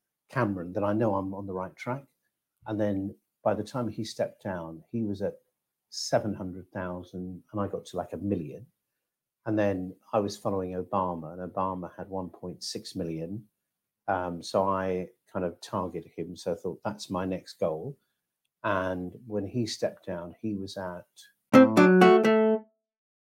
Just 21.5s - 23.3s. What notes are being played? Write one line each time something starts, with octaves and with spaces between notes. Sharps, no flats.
A2 C4
F#3 D4
A3 F#4
A3